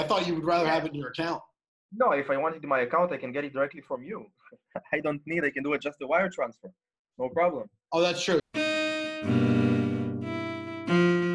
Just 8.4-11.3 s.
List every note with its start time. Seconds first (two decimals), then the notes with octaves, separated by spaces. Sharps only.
8.54 D#4
9.23 G2 B2 A#3
10.24 E4
10.88 F3